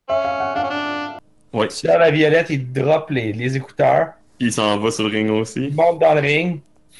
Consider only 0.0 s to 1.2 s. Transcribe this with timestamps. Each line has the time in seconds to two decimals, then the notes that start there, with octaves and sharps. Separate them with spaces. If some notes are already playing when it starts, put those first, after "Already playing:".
0.09 C#4 E5
0.24 F5
0.40 F#5
0.55 D4 F5
0.63 C#4
0.70 D4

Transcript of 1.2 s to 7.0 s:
Ouais, Sur la violette, il drop les, les écouteurs, il s'en va sur le ring il aussi. monte dans le ring,